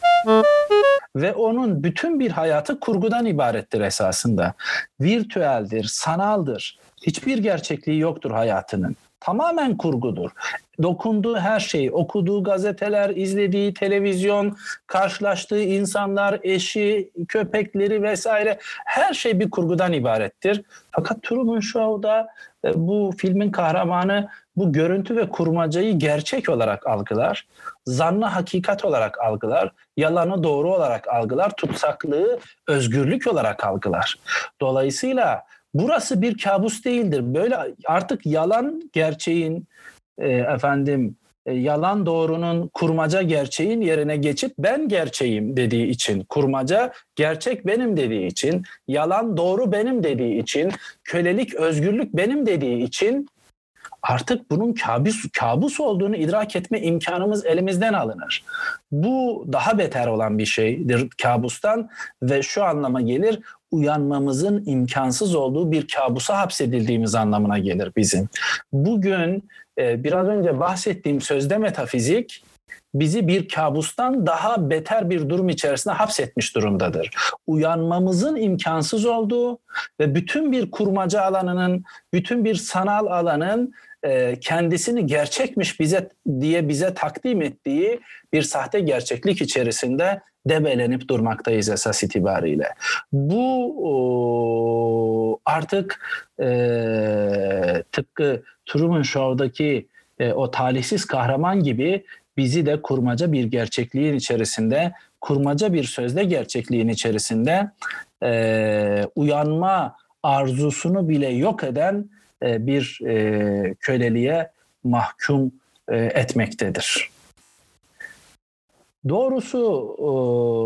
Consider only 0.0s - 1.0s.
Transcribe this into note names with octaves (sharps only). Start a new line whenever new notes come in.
F5
A3
D5
G#4
C#5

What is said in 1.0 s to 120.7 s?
ve onun bütün bir hayatı kurgudan ibarettir esasında. Virtüeldir, sanaldır. Hiçbir gerçekliği yoktur hayatının tamamen kurgudur. Dokunduğu her şey, okuduğu gazeteler, izlediği televizyon, karşılaştığı insanlar, eşi, köpekleri vesaire her şey bir kurgudan ibarettir. Fakat Truman Show'da e, bu filmin kahramanı bu görüntü ve kurmacayı gerçek olarak algılar, zannı hakikat olarak algılar, yalanı doğru olarak algılar, tutsaklığı özgürlük olarak algılar. Dolayısıyla burası bir kabus değildir. Böyle artık yalan gerçeğin e, efendim e, yalan doğrunun kurmaca gerçeğin yerine geçip ben gerçeğim dediği için kurmaca gerçek benim dediği için yalan doğru benim dediği için kölelik özgürlük benim dediği için artık bunun kabus, kabus olduğunu idrak etme imkanımız elimizden alınır. Bu daha beter olan bir şeydir kabustan ve şu anlama gelir uyanmamızın imkansız olduğu bir kabusa hapsedildiğimiz anlamına gelir bizim. Bugün e, biraz önce bahsettiğim sözde metafizik bizi bir kabustan daha beter bir durum içerisinde hapsetmiş durumdadır. Uyanmamızın imkansız olduğu ve bütün bir kurmaca alanının, bütün bir sanal alanın e, kendisini gerçekmiş bize diye bize takdim ettiği bir sahte gerçeklik içerisinde debelenip durmaktayız esas itibariyle. Bu artık e, tıpkı Truman Show'daki e, o talihsiz kahraman gibi bizi de kurmaca bir gerçekliğin içerisinde, kurmaca bir sözde gerçekliğin içerisinde e, uyanma arzusunu bile yok eden e, bir e, köleliğe mahkum e, etmektedir. Doğrusu e,